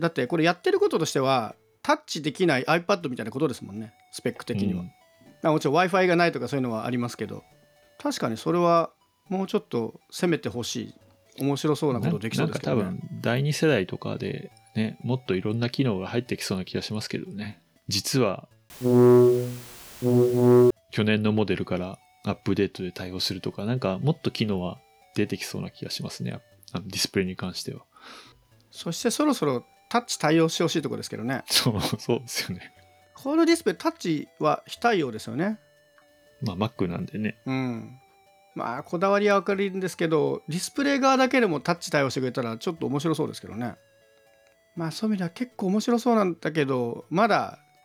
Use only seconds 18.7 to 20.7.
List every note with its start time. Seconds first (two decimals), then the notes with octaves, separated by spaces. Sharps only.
18.83 B2
20.03 B2
20.33 B2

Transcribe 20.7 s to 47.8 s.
去年のモデルからアップデートで対応するとかなんかもっと機能は出てきそうな気がしますね。あのディスプレイに関しては。そしてそろそろタッチ対応してほしいところですけどね。そう そうですよね。このディスプレイタッチは非対応ですよね。まあ Mac なんでね。うん。まあこだわりは分かるんですけどディスプレイ側だけでもタッチ対応してくれたらちょっと面白そうですけどね。まあそういう意味では結構面白そうなんだけどまだ